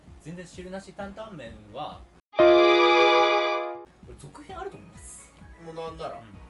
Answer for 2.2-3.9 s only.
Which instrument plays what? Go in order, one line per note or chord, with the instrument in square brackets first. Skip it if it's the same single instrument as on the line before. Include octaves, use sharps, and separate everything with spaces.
[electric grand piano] F4 D#5 [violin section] G#4 B4 D6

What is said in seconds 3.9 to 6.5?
これ続編あると思います。もうなんなら、も